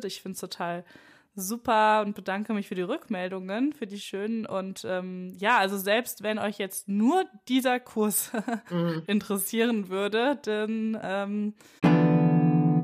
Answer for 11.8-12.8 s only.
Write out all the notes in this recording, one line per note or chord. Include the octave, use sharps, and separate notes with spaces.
D3 E3 F3 B3 D4